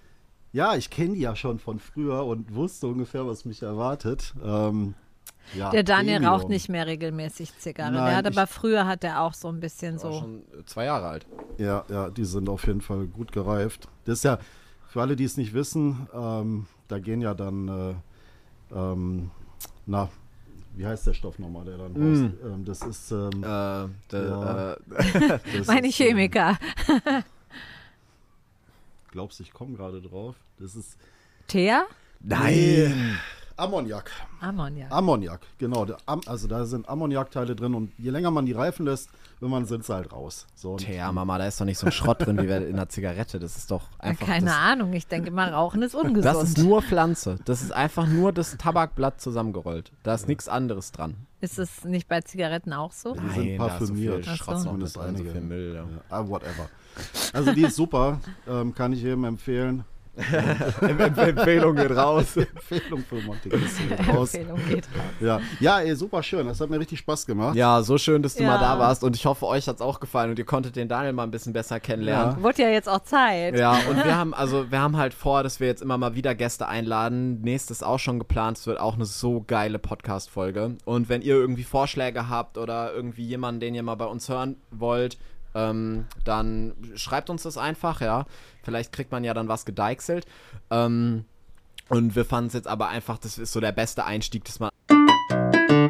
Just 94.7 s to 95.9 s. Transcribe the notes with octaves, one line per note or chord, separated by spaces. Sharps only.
D4
B5
B1
E4
D3